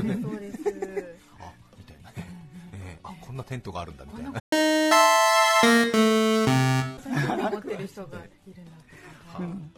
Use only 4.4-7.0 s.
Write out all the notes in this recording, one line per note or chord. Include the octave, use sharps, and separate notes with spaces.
D#4
E5 A5 C6
A#3 A#6
A3
C3